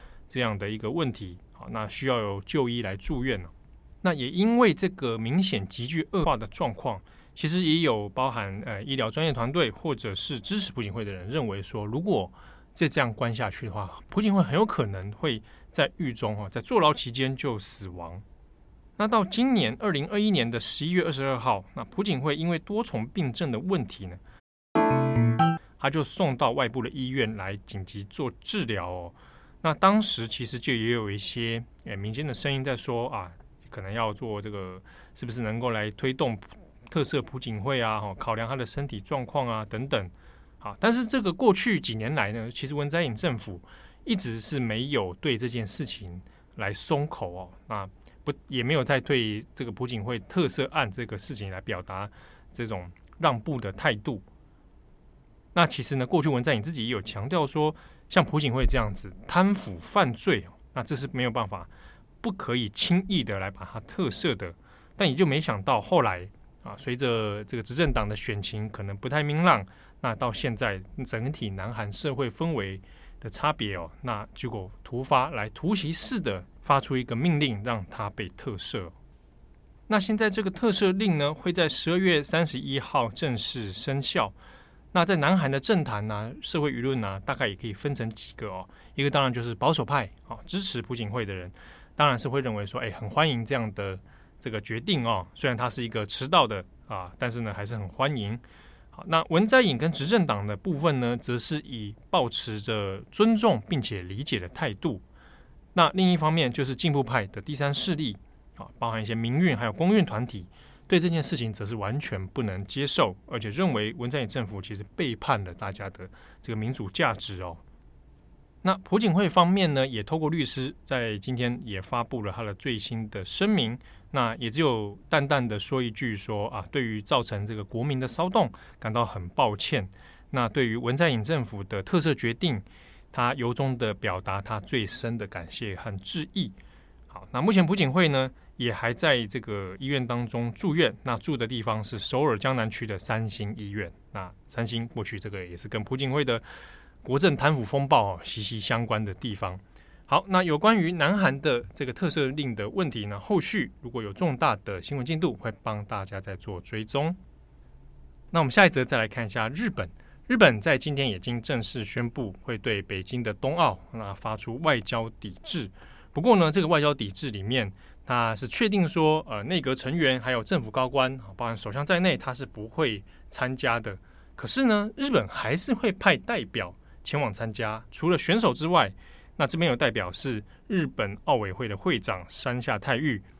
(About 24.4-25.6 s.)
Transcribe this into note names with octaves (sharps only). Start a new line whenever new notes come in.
A3 D4 E4
C3
A#2
E3 G5 E6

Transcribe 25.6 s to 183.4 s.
他就送到外部的医院来紧急做治疗哦。那当时其实就也有一些诶民间的声音在说啊，可能要做这个，是不是能够来推动特色朴槿惠啊？哈，考量他的身体状况啊等等。好，但是这个过去几年来呢，其实文在寅政府一直是没有对这件事情。来松口哦，那不也没有在对这个朴槿惠特色案这个事情来表达这种让步的态度。那其实呢，过去文在寅自己也有强调说，像朴槿惠这样子贪腐犯罪，那这是没有办法，不可以轻易的来把它特赦的。但也就没想到后来啊，随着这个执政党的选情可能不太明朗，那到现在整体南韩社会氛围。的差别哦，那结果突发来突袭式的发出一个命令，让他被特赦。那现在这个特赦令呢，会在十二月三十一号正式生效。那在南韩的政坛呢、社会舆论呢，大概也可以分成几个哦。一个当然就是保守派啊，支持朴槿惠的人，当然是会认为说，哎，很欢迎这样的这个决定哦。虽然他是一个迟到的啊，但是呢，还是很欢迎。好，那文在寅跟执政党的部分呢，则是以抱持着尊重并且理解的态度。那另一方面就是进步派的第三势力，啊，包含一些民运还有公运团体，对这件事情则是完全不能接受，而且认为文在寅政府其实背叛了大家的这个民主价值哦。那朴槿惠方面呢，也透过律师在今天也发布了他的最新的声明。那也只有淡淡的说一句说啊，对于造成这个国民的骚动感到很抱歉。那对于文在寅政府的特色决定，他由衷的表达他最深的感谢和致意。好，那目前朴槿惠呢也还在这个医院当中住院，那住的地方是首尔江南区的三星医院。那三星过去这个也是跟朴槿惠的。国政贪腐风暴息息相关的地方。好，那有关于南韩的这个特赦令的问题呢，后续如果有重大的新闻进度，会帮大家再做追踪。那我们下一则再来看一下日本。日本在今天已经正式宣布会对北京的冬奥那发出外交抵制。不过呢，这个外交抵制里面，他是确定说，呃，内阁成员还有政府高官，包含首相在内，他是不会参加的。可是呢，日本还是会派代表前往参加。除了选手之外，那这边有代表是日本奥委会的会长山下泰裕，